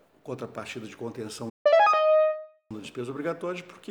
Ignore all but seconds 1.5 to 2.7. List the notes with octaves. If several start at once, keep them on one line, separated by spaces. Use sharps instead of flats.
D5
E5
G#5
D#6
D#5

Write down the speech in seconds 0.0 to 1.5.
contrapartida de contenção